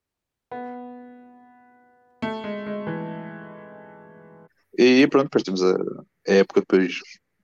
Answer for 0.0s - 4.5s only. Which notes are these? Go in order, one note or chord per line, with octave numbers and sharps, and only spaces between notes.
B3
A3
G#3
G#3
E3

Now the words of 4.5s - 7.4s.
E pronto, depois temos a, a época depois